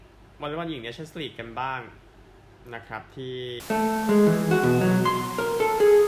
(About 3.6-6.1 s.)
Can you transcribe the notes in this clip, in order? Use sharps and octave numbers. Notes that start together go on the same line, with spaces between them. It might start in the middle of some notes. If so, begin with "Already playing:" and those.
A3
G#3
E3
F#4
B2
F#3
C6
A#4
A4
G#4